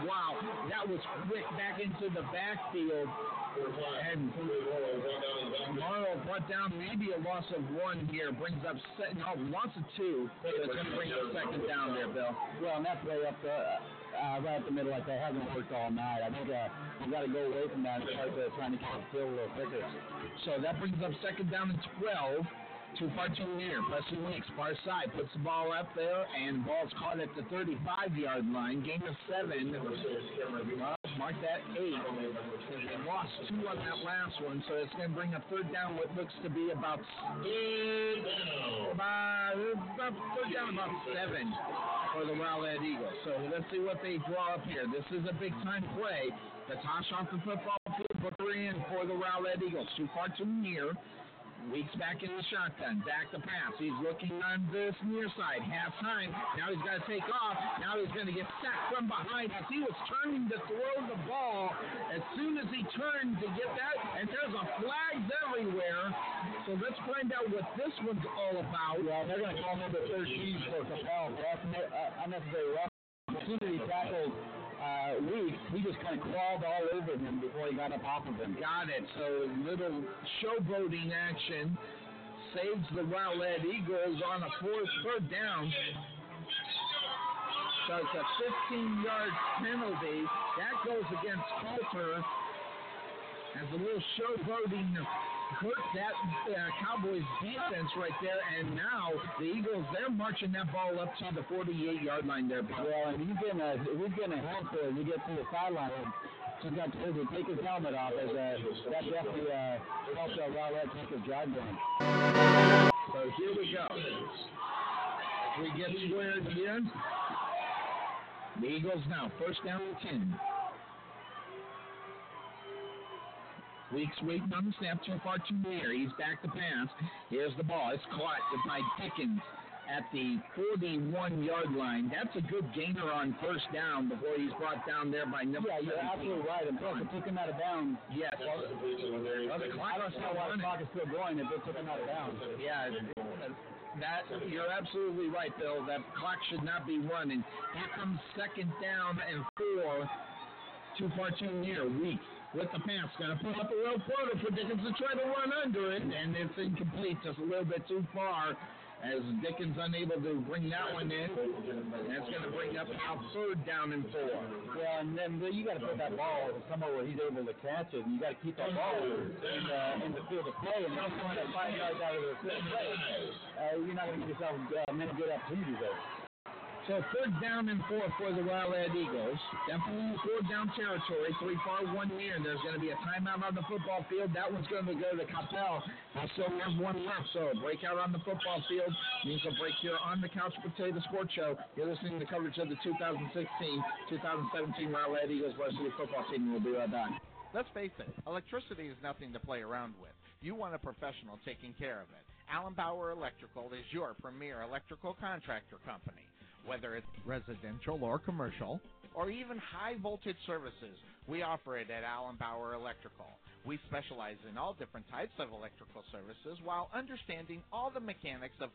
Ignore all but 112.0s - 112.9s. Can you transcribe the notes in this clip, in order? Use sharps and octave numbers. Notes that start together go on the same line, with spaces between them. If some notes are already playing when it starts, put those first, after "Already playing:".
Already playing: D3 F#3 B3
D3 F#3 B3 A#4
G4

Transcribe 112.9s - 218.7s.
So here we go. As we get squared here, the Eagles now first down and 10. Weeks waiting on the snap, too far, too near. He's back to pass. Here's the ball. It's caught by Dickens at the 41-yard line. That's a good gainer on first down before he's brought down there by number Yeah, you're 17. absolutely right. And plus, it took him out of bounds. Yes. Well, the clock I don't is know why the clock is still going if it took him out of bounds. Yeah, that you're absolutely right, Bill. That clock should not be running. Here comes second down and four. Too far, too near. Weeks with the pass, to put up a little floater for Dickens to try to run under it, and it's incomplete, just a little bit too far. As Dickens unable to bring that one in, it's going to bring up now third down and four. Yeah, and then you got to put that ball somewhere where he's able to catch it, and you got to keep that ball in the in the field of play. And you're throwing that five yards out of the field of play, uh, you're not going to get yourself uh, many good opportunities there. So third down and four for the Rowlett Eagles. Definitely fourth down territory. Three far, one near. There's going to be a timeout on the football field. That one's going to go to Coppell. I still have one left. So a breakout on the football field means a break here on the Couch Potato Sports Show. You're listening to coverage of the 2016-2017 Rowlett Eagles varsity football team. We'll be right back. Let's face it, electricity is nothing to play around with. You want a professional taking care of it. Allen Bauer Electrical is your premier electrical contractor company. Whether it's residential or commercial, or even high voltage services, we offer it at Allen Bauer Electrical. We specialize in all different types of electrical services while understanding all the mechanics of